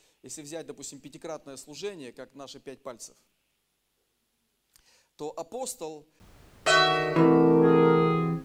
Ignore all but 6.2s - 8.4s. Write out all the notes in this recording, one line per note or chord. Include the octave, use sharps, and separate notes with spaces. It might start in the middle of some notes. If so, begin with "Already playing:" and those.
D3 D#3 F#4 D#5 E5
C3 E3 A3 A#4
C4 G#4